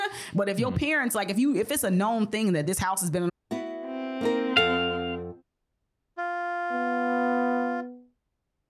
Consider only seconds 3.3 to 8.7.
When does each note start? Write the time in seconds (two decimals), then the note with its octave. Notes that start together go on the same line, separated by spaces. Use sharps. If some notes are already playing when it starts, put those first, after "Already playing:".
3.51 B3 E4 F#4
3.86 C4
4.21 A#3 D#4 A#4
4.57 F2 A4 F5 F#5
6.17 F4
6.71 B3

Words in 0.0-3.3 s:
but if your mm-hmm. parents, like, if you, if it's a known thing that this house has been in